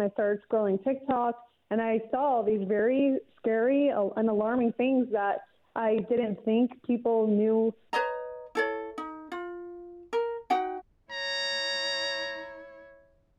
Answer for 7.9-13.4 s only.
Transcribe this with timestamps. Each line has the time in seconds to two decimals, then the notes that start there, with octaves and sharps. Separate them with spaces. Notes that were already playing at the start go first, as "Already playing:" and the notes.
7.93 B4 C#5 D#5 A#5
8.55 E4 A4 C#5
8.98 D#4
9.32 F4
10.13 A#4
10.50 D#4 F#4 F#5 G5
11.12 E4 C#5 A#5